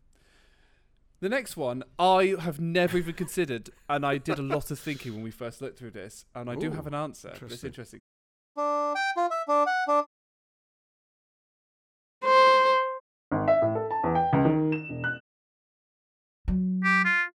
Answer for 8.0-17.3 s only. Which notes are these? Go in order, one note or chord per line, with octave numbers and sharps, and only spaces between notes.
D4
G5
F4
E5
D4
F#5
D4
C5
G#1
E5
A2
A4
A5
E2
G5
C#2
D#3
E7
E1
F#6
F#3
G4
F4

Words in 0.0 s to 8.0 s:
The next one I have never even considered, and I did a lot of thinking when we first looked through this, and I do have an answer. But it's interesting.